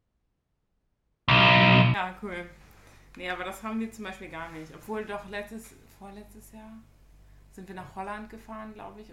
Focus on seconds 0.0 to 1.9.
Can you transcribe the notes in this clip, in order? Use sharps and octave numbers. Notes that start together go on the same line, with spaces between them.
B1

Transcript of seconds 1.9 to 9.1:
ja, cool. Nee, aber das haben wir zum Beispiel gar nicht. Obwohl doch letztes, vorletztes Jahr sind wir nach Holland gefahren, glaube ich.